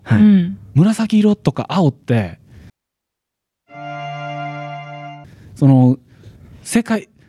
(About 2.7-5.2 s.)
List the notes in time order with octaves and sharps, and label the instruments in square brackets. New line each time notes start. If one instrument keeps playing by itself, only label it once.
[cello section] D3 F5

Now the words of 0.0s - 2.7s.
はい。うん。紫色とか青って